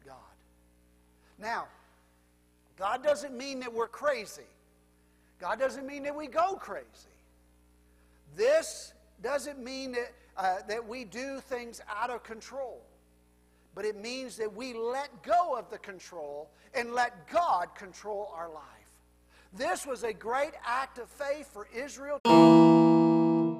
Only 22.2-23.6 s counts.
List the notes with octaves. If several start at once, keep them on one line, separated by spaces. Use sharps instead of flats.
E3 A#3